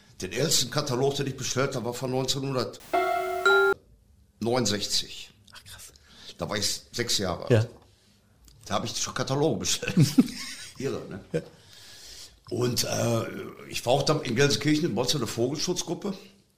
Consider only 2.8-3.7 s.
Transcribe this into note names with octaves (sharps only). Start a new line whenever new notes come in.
F#4 E5 F5
G4 G#5 F6